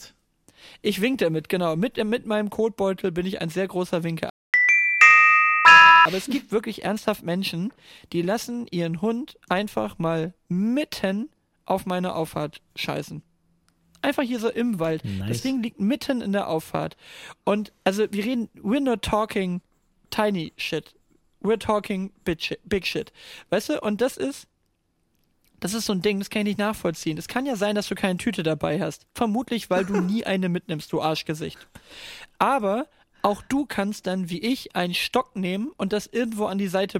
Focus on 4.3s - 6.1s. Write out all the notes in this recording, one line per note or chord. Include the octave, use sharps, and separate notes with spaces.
B6
D7
D#6 A#6 C7 D7 E7
B5 E6 G#6 A6 D#7 F7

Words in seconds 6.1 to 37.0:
Aber es gibt wirklich ernsthaft Menschen, die lassen ihren Hund einfach mal mitten auf meine Auffahrt scheißen. Einfach hier so im Wald. Nice. Das Ding liegt mitten in der Auffahrt. Und also wir reden, we're not talking tiny shit. We're talking. Big shit. Weißt du? Und das ist, das ist so ein Ding, das kann ich nicht nachvollziehen. Es kann ja sein, dass du keine Tüte dabei hast. Vermutlich, weil du nie eine mitnimmst, du Arschgesicht. Aber auch du kannst dann, wie ich, einen Stock nehmen und das irgendwo an die Seite